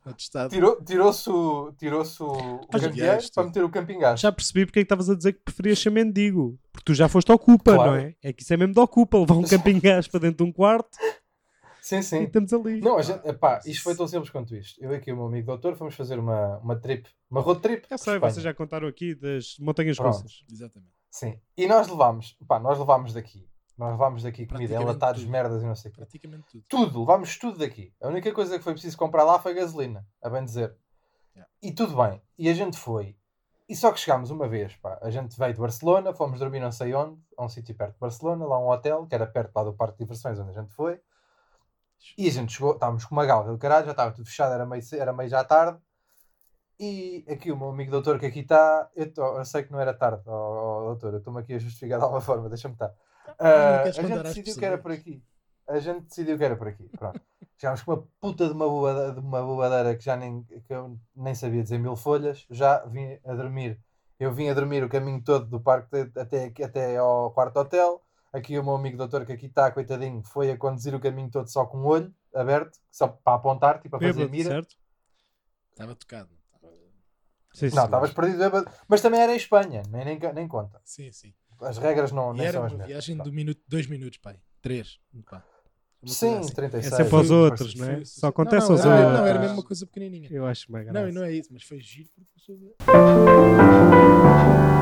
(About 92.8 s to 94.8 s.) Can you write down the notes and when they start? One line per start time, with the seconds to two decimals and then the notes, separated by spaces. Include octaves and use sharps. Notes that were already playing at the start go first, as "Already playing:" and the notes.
92.88 C5
92.93 F3 D5
93.15 A3
93.27 C5
93.37 A2
93.59 G2 B4
93.81 F3
93.92 B4
94.03 G2
94.24 D2
94.47 G3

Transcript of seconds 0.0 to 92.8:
Estado. Tirou- Tirou-se o, tirou o, o candeeiro para meter o camping gás. Já percebi porque é que estavas a dizer que preferias ser mendigo. Porque tu já foste ao Cupa, Claro. não é? É que isso é mesmo de Ocupa, levar um camping gás para dentro de um quarto Sim, e sim. estamos ali. Não, a gente, epá, isto foi tão simples quanto isto. Eu e o meu amigo doutor fomos fazer uma, uma trip, uma road trip. Eu sei, vocês já contaram aqui das montanhas Pronto. russas. Exatamente. Sim. E nós levámos, pá, nós levámos daqui. Nós levámos daqui comida, enlatados, tudo. merdas e não sei o quê. Praticamente tudo. Tudo, levámos tudo daqui. A única coisa que foi preciso comprar lá foi gasolina, a bem dizer. Yeah. E tudo bem. E a gente foi. E só que chegámos uma vez, pá. A gente veio de Barcelona, fomos dormir não sei onde, a um sítio perto de Barcelona, lá um hotel, que era perto lá do parque de diversões onde a gente foi. E a gente chegou, estávamos com uma galga do caralho, já estava tudo fechado, era meio, era meio já tarde. E aqui o meu amigo doutor que aqui está, eu, eu sei que não era tarde, ó, ó, doutor, eu estou-me aqui a justificar de alguma forma, deixa-me estar. Ah, a gente decidiu que era por aqui. A gente decidiu que era por aqui. Pronto. Chegámos com uma puta de uma bobadeira, de uma bobadeira que já nem, que eu nem sabia dizer mil folhas. Já vim a dormir. Eu vim a dormir o caminho todo do parque de- até, até ao quarto hotel. Aqui o meu amigo doutor que aqui está, coitadinho, foi a conduzir o caminho todo só com o olho aberto, só para apontar, tipo a fazer Bêbado, mira. certo? Estava tocado. Sim, Não, estavas perdido. Mas também era em Espanha, nem, nem, nem conta. Sim, sim. As regras não E nem era são uma as mesmas. viagem pá. de um minuto, dois minutos, pai. Três. Pá. Sim, assim. 36. É sempre aos outros, não é? Só acontece não, aos não, outros. Não, era mesmo uma coisa pequenininha. Eu acho mega Não, e não é isso, mas foi giro porque eu sou.